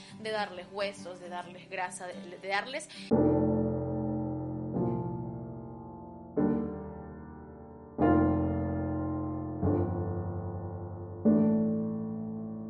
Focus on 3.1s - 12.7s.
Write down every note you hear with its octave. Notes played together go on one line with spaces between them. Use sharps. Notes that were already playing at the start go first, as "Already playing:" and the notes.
F1 F2 D#3 A3 D4
C2 A#2 F3
D#2 D3 G3
F1 F2 D#3 A#3 F4
G1 F2 D3
A1 A2 A3 D4